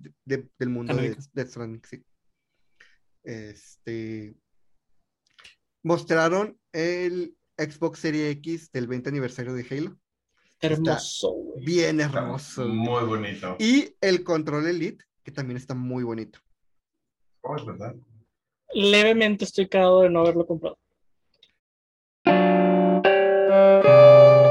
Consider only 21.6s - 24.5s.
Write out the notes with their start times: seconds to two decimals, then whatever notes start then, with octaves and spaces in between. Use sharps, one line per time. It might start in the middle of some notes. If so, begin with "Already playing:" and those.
22.27 F#3 D4 F4
23.05 G4 C#5 D5
23.49 G3
23.84 C3 G#4 D5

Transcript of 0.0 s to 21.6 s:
de- de- del mundo de. Death Stranding, sí. Este. Mostraron el Xbox Series X del 20 aniversario de Halo. Hermoso, güey. Bien Está hermoso. Muy bonito. Y el Control Elite, que también está muy bonito. Oh, es verdad. Levemente estoy cagado de no haberlo comprado.